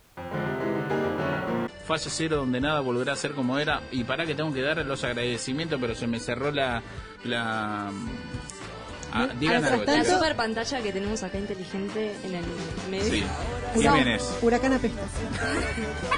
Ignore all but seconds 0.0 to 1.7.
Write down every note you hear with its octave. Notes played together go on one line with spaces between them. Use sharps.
F2
D3 F3 G#3
C3
E3 G#3
D3
G3 A#3 D#4 G#4
F2
D3 F#3 A3 C#4
B1
A#2 F3 A#3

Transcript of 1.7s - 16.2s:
Fase Cero, donde nada volverá a ser como era. Y para que tengo que dar los agradecimientos, pero se me cerró la. la Ah, digan. La super pantalla que tenemos acá inteligente en el medio. Sí. Huracán- Jiménez. Huracán apesta.